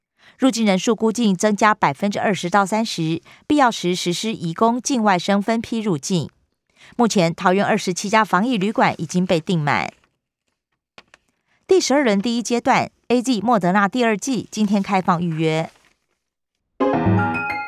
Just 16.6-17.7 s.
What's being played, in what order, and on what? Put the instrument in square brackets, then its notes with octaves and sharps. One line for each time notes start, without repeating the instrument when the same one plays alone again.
[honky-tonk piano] C#4 G#4 C5
[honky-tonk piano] E2 [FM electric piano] F5
[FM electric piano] G#2 F#3 E4
G#5 F6
[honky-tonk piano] D#7
C7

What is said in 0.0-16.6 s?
入境人数估计增加百分之二十到三十，必要时实施移工境外生分批入境。目前桃园二十七家防疫旅馆已经被订满。第十二轮第一阶段 A Z 莫德纳第二季今天开放预约。